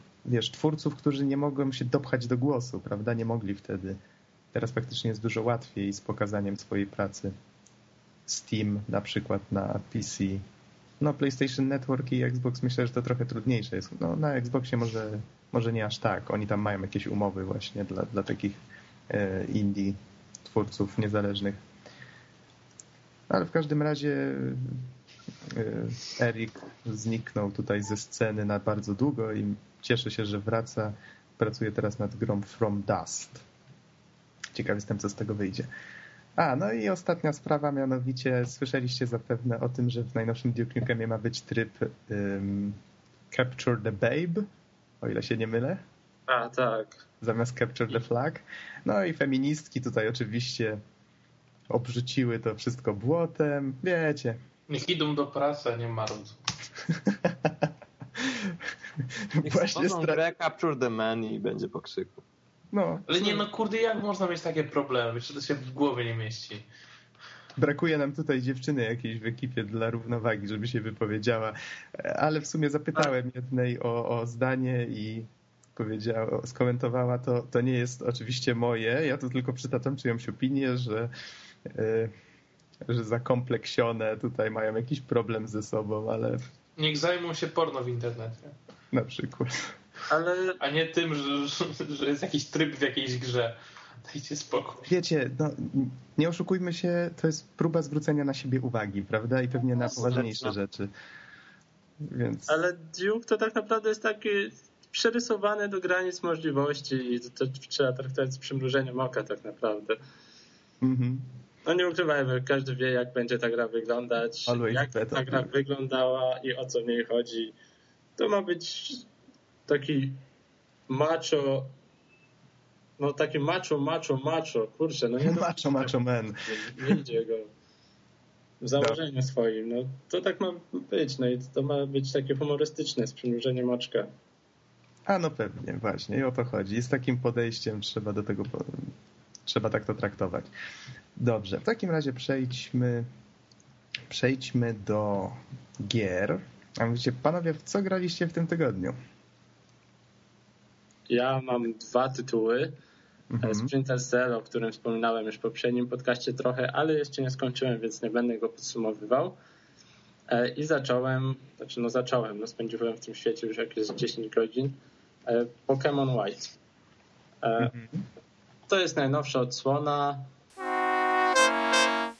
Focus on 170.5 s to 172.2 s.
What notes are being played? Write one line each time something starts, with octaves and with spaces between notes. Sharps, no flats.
C4 D#4 F#4
A#3 C#4 E4 C5
C5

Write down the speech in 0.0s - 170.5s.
wiesz, twórców, którzy nie mogą się dopchać do głosu, prawda? Nie mogli wtedy. Teraz faktycznie jest dużo łatwiej z pokazaniem swojej pracy. Steam na przykład na PC no PlayStation Network i Xbox myślę, że to trochę trudniejsze jest. No na Xboxie może, może nie aż tak. Oni tam mają jakieś umowy właśnie dla, dla takich e, indie twórców niezależnych. Ale w każdym razie e, Erik zniknął tutaj ze sceny na bardzo długo i cieszę się, że wraca. Pracuje teraz nad grą From Dust. Ciekaw jestem, co z tego wyjdzie. A, no i ostatnia sprawa, mianowicie słyszeliście zapewne o tym, że w najnowszym Duke Nukemie ma być tryb um, Capture the Babe, o ile się nie mylę. A, tak. Zamiast Capture the Flag. No i feministki tutaj oczywiście obrzuciły to wszystko błotem, wiecie. Niech idą do pracy, a nie marudzą. Niech Właśnie stra... Capture the Man i będzie pokrzyku. No. Ale nie, no kurde, jak można mieć takie problemy? Jeszcze to się w głowie nie mieści. Brakuje nam tutaj dziewczyny jakiejś w ekipie dla równowagi, żeby się wypowiedziała, ale w sumie zapytałem jednej o, o zdanie i powiedziała, skomentowała to, to nie jest oczywiście moje, ja tu tylko przytaczam czyjąś opinię, że, yy, że zakompleksione tutaj mają jakiś problem ze sobą, ale... Niech zajmą się porno w internecie. Na przykład. Ale... A nie tym, że, że jest jakiś tryb w jakiejś grze. Dajcie spokój. Wiecie, no, nie oszukujmy się, to jest próba zwrócenia na siebie uwagi, prawda? I pewnie na poważniejsze rzeczy. Więc... Ale Duke to tak naprawdę jest taki przerysowany do granic możliwości i to, to trzeba traktować z przymrużeniem oka tak naprawdę. Mhm. No nie ukrywajmy, każdy wie jak będzie ta gra wyglądać, Always jak better. ta gra wyglądała i o co w niej chodzi. To ma być taki macho, no taki macho, macho, macho, kurczę, no nie Macho, macho man. Nie, nie idzie go w założeniu no. swoim, no to tak ma być, no i to ma być takie humorystyczne z przymrużeniem oczka. A no pewnie, właśnie i o to chodzi. I z takim podejściem trzeba do tego trzeba tak to traktować. Dobrze, w takim razie przejdźmy, przejdźmy do gier. A mówicie, panowie, w co graliście w tym tygodniu? Ja mam dwa tytuły. Mhm. Sprinter Cell, o którym wspominałem już w poprzednim podcaście trochę, ale jeszcze nie skończyłem, więc nie będę go podsumowywał. E, I zacząłem, znaczy no zacząłem, no spędziłem w tym świecie już jakieś 10 godzin. E, Pokémon White. Mhm. To jest najnowsza odsłona.